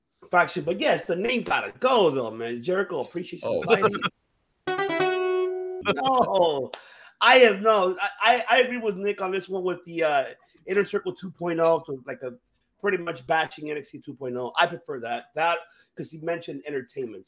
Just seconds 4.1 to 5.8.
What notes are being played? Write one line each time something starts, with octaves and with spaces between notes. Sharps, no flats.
F#4
G4
E4
F#4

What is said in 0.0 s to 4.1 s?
faction. But yes, the name gotta go though, man. Jericho appreciates oh. Society.